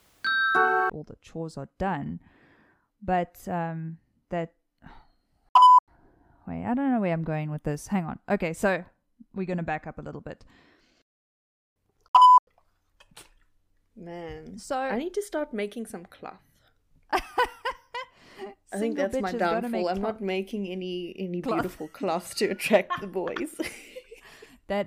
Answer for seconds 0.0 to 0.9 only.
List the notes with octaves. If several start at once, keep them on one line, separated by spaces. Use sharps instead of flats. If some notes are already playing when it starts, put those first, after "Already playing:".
E6 G6
F#4 A4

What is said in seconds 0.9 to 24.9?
all the chores are done, but um, that. Wait, I don't know where I'm going with this. Hang on. Okay, so we're going to back up a little bit. Man. So I need to start making some cloth. I think that's my downfall. I'm not making any any Cloth. beautiful cloth to attract the boys. That